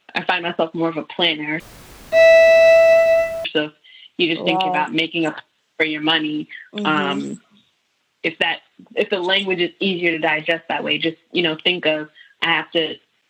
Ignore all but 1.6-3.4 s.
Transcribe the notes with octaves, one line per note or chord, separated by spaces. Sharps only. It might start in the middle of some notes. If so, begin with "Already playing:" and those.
E5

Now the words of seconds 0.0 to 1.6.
I find myself more of a planner.